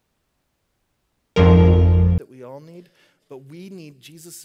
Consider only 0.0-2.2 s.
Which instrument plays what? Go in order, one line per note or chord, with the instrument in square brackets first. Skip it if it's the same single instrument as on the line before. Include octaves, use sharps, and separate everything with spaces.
[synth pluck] G#1 F2 F3 A#4